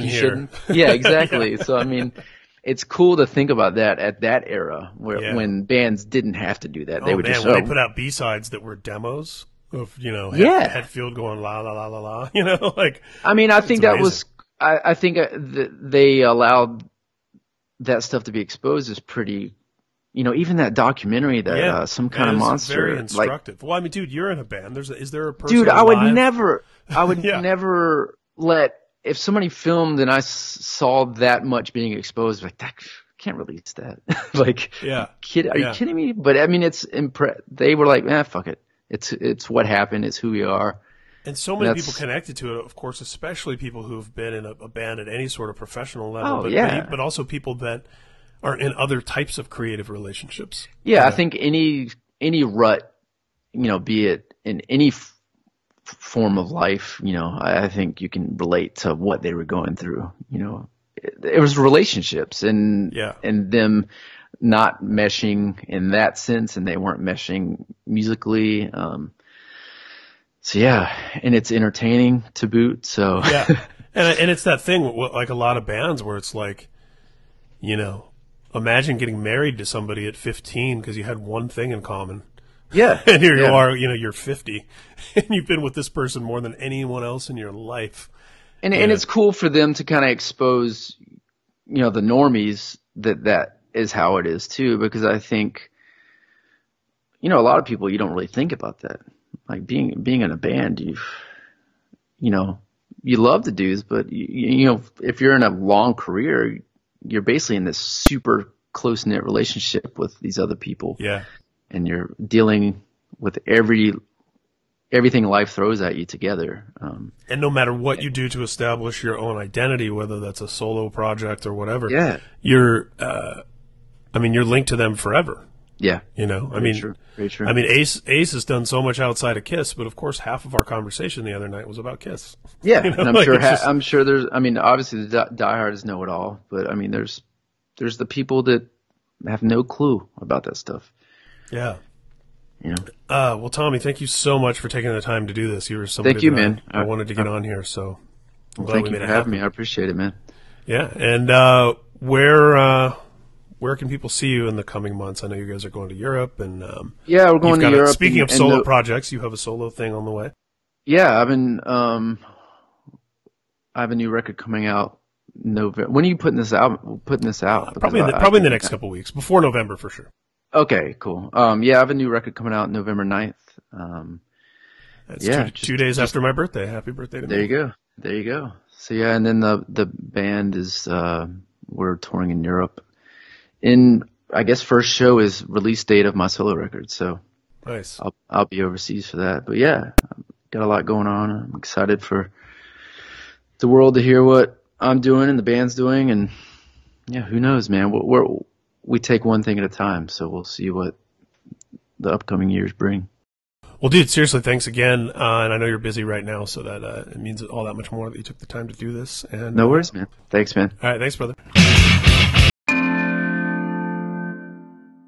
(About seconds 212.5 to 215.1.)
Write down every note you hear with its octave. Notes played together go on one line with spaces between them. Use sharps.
F3 A3 C4 D4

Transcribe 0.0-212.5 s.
you here. shouldn't. Yeah, exactly. So, I mean, it's cool to think about that at that era where, Yeah. when bands didn't have to do that. oh they would man, just, oh, they put out B sides that were demos of you know, Yeah. Hetfield going la la la la la, you know, like I mean, I think that amazing. was, I, I think uh, they allowed that stuff to be exposed is pretty, you know, even that documentary that, yeah, uh, some kind of monster, Very like, instructive. well, I mean, dude, you're in a band. There's a, is there a person? dude, I would never, I would Yeah. never let, if somebody filmed and I saw that much being exposed, like that, can't release that. like, Yeah, kid, are Yeah. you kidding me? But I mean, it's impre- they were like, eh, fuck it. It's, it's what happened. It's who we are. And so many That's- people connected to it. Of course, especially people who've been in a, a band at any sort of professional level. Oh, but, yeah. but, but also people that are in other types of creative relationships. Yeah, I think any any rut, you know, be it in any f- form of life, you know, I, I think you can relate to what they were going through. You know, it, it was relationships and Yeah. and them not meshing in that sense, and they weren't meshing musically. Um, so yeah, and it's entertaining to boot. So yeah, and and it's that thing like a lot of bands where it's like, you know, imagine getting married to somebody at 15 because you had one thing in common. yeah, And here you are, you know, you're 50 and you've been with this person more than anyone else in your life. And and Yeah. it's cool for them to kind of expose, you know, the normies that that is how it is too, because I think, you know, a lot of people you don't really think about that. Like being being in a band, you, you know, you love the dudes, but you, you know, if you're in a long career, you're basically in this super close knit relationship with these other people, Yeah. and you're dealing with every everything life throws at you together. Um, And no matter what you do to establish your own identity, whether that's a solo project or whatever, yeah, you're, uh, I mean, you're linked to them forever. Yeah, You know, I mean, true, true. I mean, Ace Ace has done so much outside of Kiss, but of course, half of our conversation the other night was about Kiss. Yeah, You know, and I'm like, sure. Ha- just- I'm sure there's. I mean, obviously the die- diehards know it all, but I mean, there's there's the people that have no clue about that stuff. Yeah. You know. Uh, well, Tommy, thank you so much for taking the time to do this. You were somebody Thank you, man. I, I- wanted to get on here, so glad Thank we you made for it having me. I appreciate it, man. Yeah, and uh, where uh, where can people see you in the coming months? I know you guys are going to Europe, and um, Yeah, we're going to got a- Europe. speaking and- of solo the- projects, you have a solo thing on the way. yeah, I've been. Um, I have a new record coming out. November. When are you putting this out? Putting this out? Because Probably in the, I- I probably in the next couple weeks, before November for sure. Okay, cool. Um, yeah, I have a new record coming out November 9th. Um, That's Yeah, two, just- two days after my birthday. Happy birthday to There me. There you go. There you go. So yeah, and then the the band is uh we're touring in Europe in I guess first show is release date of my solo record, so Nice. I'll I'll be overseas for that. But yeah, got a lot going on. I'm excited for the world to hear what I'm doing and the band's doing, and yeah, who knows, man? We're, we're we take one thing at a time, so we'll see what the upcoming years bring. Well, dude, seriously, thanks again. Uh, and I know you're busy right now, so that uh, it means all that much more that you took the time to do this. And No worries, man. Thanks, man. All right, thanks, brother.